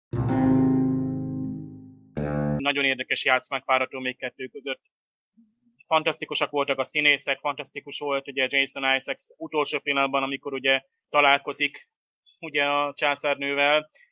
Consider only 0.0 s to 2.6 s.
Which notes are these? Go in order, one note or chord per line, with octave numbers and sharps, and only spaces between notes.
C2 A#2
G#1 C3 C4
D2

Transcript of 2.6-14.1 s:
Nagyon érdekes játszmák várható még kettő között. Fantasztikusak voltak a színészek, fantasztikus volt ugye Jason Isaacs utolsó pillanatban, amikor ugye találkozik ugye a császárnővel,